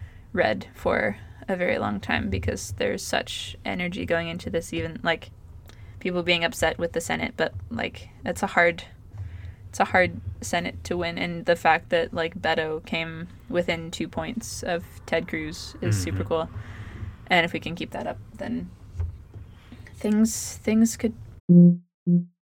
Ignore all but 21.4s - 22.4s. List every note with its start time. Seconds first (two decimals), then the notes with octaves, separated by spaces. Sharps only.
21.49 F3
22.07 F3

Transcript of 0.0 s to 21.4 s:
red for a very long time because there's such energy going into this even like people being upset with the Senate, but like it's a hard it's a hard Senate to win and the fact that like Beto came within two points of Ted Cruz is super Mhm. cool. And if we can keep that up then things things could